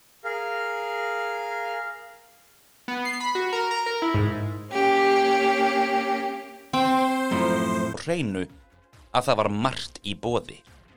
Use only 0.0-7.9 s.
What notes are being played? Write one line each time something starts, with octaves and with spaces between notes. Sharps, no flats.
G#4 A#4 F5
B3
C7
B5
F#4
A#4
A#5
A#4
E4
G#2
A#3 C#4 G4
C4 C5 G5
F#2 A2 F3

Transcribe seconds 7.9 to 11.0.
á hreinu að það var margt í bóði.